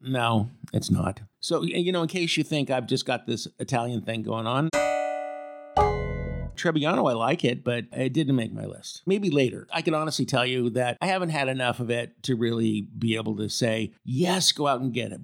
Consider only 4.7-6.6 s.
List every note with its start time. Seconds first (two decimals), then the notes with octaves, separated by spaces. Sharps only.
4.73 D4 D#5 F#5 B5
5.77 F1 D#2 G#4 B4 D5 F#5 C6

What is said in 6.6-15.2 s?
Trebbiano, I like it, but it didn't make my list. Maybe later. I can honestly tell you that I haven't had enough of it to really be able to say, yes, go out and get it.